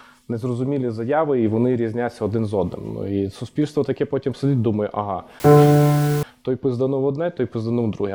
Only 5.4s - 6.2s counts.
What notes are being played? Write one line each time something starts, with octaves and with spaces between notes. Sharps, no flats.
D3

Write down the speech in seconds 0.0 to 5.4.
Незрозумілі заяви, і вони різняться один з одним. Ну, і суспільство таке потім сидить, думає, ага,